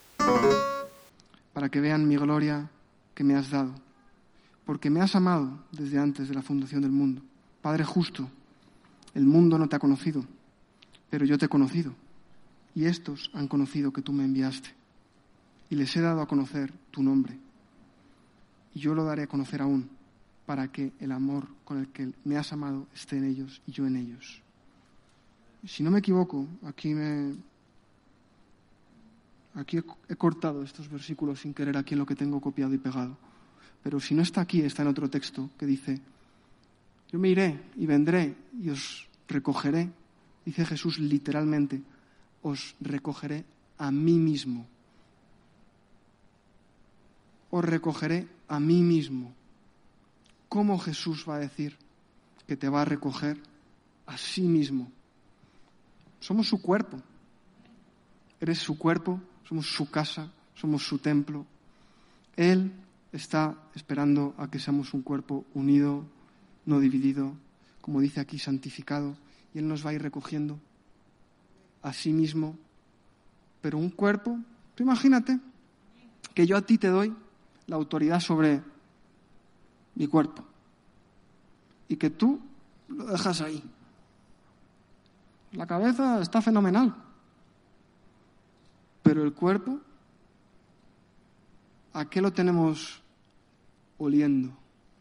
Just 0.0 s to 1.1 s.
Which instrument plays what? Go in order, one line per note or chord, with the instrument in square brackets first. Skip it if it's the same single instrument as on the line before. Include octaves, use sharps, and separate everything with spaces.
[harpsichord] D4
B2
A#2
C#3
C#4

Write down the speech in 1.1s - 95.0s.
para que vean mi gloria que me has dado, porque me has amado desde antes de la fundación del mundo. Padre justo, el mundo no te ha conocido, pero yo te he conocido, y estos han conocido que tú me enviaste y les he dado a conocer tu nombre. Y yo lo daré a conocer aún, para que el amor con el que me has amado esté en ellos y yo en ellos. Si no me equivoco, aquí me aquí he, cortado estos versículos sin querer aquí en lo que tengo copiado y pegado. Pero si no está aquí, está en otro texto que dice, yo me iré y vendré y os recogeré, dice Jesús literalmente, os recogeré a mí mismo os recogeré a mí mismo. ¿Cómo Jesús va a decir que te va a recoger a sí mismo? Somos su cuerpo. Eres su cuerpo, somos su casa, somos su templo. Él está esperando a que seamos un cuerpo unido, no dividido, como dice aquí, santificado, y Él nos va a ir recogiendo a sí mismo. Pero un cuerpo, tú imagínate que yo a ti te doy la autoridad sobre mi cuerpo y que tú lo dejas ahí. La cabeza está fenomenal, pero el cuerpo, ¿a qué lo tenemos oliendo?